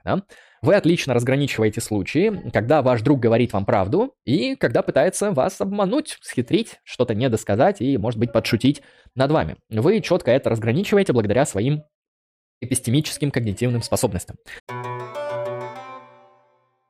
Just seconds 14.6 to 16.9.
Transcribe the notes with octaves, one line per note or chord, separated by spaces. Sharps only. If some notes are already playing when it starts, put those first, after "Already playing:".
B2
B2
A3
D4
B2
B2
A3
C4